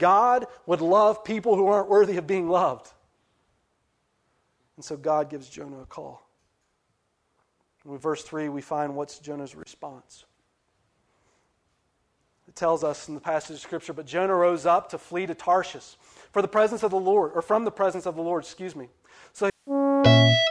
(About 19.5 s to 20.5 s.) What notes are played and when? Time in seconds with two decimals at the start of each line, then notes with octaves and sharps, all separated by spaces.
19.69 C#4
20.06 A#2 E5